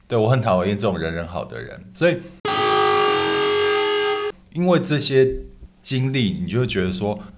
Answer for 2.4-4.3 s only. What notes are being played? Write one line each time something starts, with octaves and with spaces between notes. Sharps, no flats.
G#4 G5